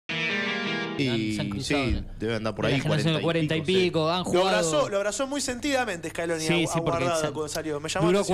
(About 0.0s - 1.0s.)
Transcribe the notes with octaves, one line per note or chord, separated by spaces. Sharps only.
E3 A#3
G3 G#3
G3 A#3
E3 A#3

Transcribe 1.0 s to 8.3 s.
Y Han- se han cruzado sí, debe andar por ahí, la generación de 40 40 y y pico, pico, han Lo jugado. abrazó, lo abrazó muy sentidamente Scaloni Sí, a, sí, a Guardado cuando salió. Me llamó la duró atención.